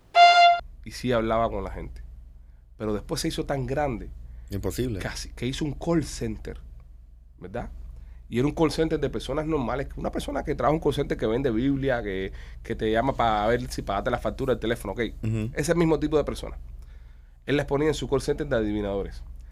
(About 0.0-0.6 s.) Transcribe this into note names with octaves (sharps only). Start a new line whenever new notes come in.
F5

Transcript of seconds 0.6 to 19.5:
Y sí hablaba con la gente. Pero después se hizo tan grande Imposible. casi, que hizo un call center, ¿verdad? Y era un call center de personas normales, una persona que trabaja un call center que vende Biblia, que, que te llama para ver si pagaste la factura del teléfono, ok. Ese mismo tipo de personas. Él les ponía en su call center de adivinadores